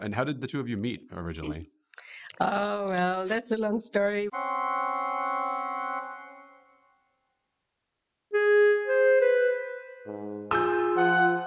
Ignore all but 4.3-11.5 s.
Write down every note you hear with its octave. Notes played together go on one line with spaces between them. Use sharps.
C4 C#4 F#5 C6
G#4
C5
B4
G#2
F4 G#4 E6 G6
F3 F#5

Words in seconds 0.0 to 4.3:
And how did the two of you meet originally? Oh, well, that's a long story.